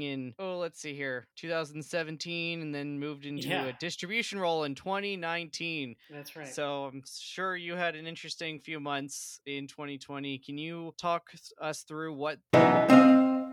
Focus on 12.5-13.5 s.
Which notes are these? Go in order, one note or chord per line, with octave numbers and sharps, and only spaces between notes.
F#2 B2 E3 G#3 B3 D#4
C4 D#5 F5